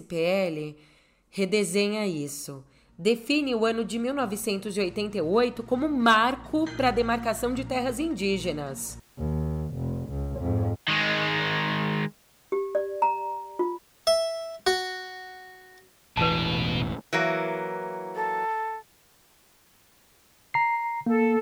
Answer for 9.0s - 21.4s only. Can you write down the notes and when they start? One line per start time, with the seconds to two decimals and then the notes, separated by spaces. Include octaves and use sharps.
9.18 D#2
9.75 F1
10.09 C#2
10.39 F2 G#2
10.88 D#3 G#3
12.52 G4
12.75 D5
13.02 A#5
13.59 F4
14.07 E5
14.67 F#4
16.17 E1 A1 B2 E3 B4 A5
17.13 E3 F#3 A#3
18.15 A4
20.54 A#5 C7
21.06 A#3 A4